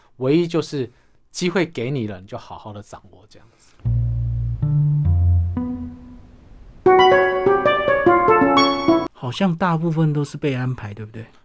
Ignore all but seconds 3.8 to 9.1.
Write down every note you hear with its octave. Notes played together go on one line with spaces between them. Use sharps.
A#1
D3
F2
B3
F#4
B5
C#5
G4
D5
C#5
F4
A4
C#4
C#6
E4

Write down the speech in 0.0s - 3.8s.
唯一就是机会给你了，你就好好的掌握这样子。